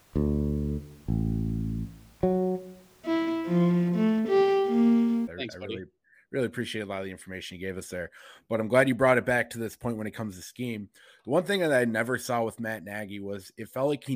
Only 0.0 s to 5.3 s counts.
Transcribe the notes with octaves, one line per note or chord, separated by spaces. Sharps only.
D2
A1
F#3
E4
F3
A3
G4
A#3